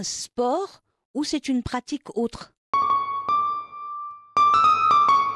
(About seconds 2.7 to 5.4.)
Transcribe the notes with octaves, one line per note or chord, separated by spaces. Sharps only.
C#6
D6
C#6
D6
D6
E6
D#6
D6
C#6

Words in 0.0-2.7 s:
sport ou c'est une pratique autre?